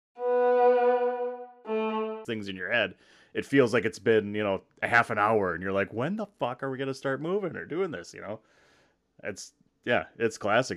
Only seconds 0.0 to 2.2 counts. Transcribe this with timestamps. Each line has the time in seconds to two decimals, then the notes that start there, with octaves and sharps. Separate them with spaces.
0.19 B3
1.66 A3